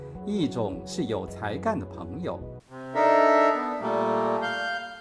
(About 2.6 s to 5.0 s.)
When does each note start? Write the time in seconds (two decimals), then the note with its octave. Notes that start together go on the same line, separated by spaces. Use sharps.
2.70 C3
2.95 D4 D#4 A4 A#4 E5
3.55 B3
3.81 A#2 G3 A3 A#3
4.42 F5 G6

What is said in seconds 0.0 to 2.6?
一种是有才干的朋友，